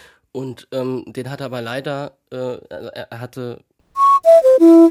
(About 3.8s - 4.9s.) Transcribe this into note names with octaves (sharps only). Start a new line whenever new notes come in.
C#6
E5
C5
E4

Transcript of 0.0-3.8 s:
Und ähm, den hat er aber leider, äh, er hatte